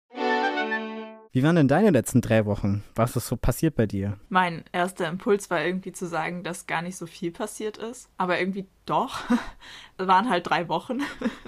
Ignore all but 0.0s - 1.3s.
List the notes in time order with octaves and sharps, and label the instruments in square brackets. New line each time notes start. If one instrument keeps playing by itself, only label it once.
[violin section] B3 D4 F#4 A4
[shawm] A5
G5
[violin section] A3 [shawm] F#5
[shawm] A5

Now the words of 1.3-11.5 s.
Wie waren denn deine letzten drei Wochen? Was ist so passiert bei dir? Mein erster Impuls war irgendwie zu sagen, dass gar nicht so viel passiert ist. Aber irgendwie doch. Es waren halt drei Wochen.